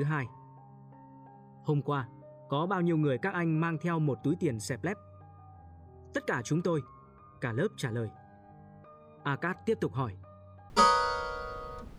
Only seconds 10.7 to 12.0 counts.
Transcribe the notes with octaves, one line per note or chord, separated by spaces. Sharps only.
A#4 B4 C#5 D#5 F#5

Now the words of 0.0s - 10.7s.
hai. Hôm qua, có bao nhiêu người các anh mang theo một túi tiền xẹp lép? Tất cả chúng tôi, cả lớp trả lời. Akat tiếp tục hỏi.